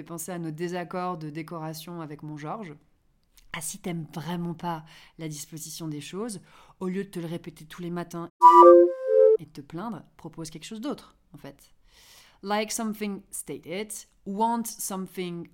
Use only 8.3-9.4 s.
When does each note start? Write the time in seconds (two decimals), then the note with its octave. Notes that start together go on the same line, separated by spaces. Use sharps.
8.42 F4 B5 D6
8.63 C5
8.85 C5
9.07 A4